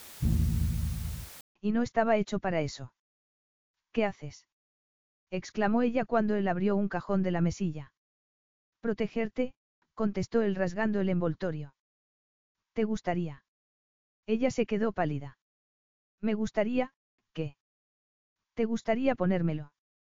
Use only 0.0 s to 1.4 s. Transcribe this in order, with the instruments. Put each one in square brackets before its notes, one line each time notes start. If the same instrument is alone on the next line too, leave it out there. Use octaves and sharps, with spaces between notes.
[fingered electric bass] E1 A1 D#2 A2